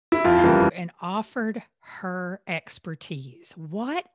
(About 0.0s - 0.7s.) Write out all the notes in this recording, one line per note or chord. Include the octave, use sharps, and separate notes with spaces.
E4
F2 F4
C#3 E3 G3 A#3